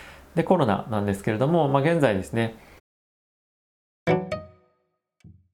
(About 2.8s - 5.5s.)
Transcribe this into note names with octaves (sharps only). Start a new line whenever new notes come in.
E3 F#3 D4
D#5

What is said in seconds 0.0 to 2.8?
で、コロナなんですけれども、まあ、現在ですね、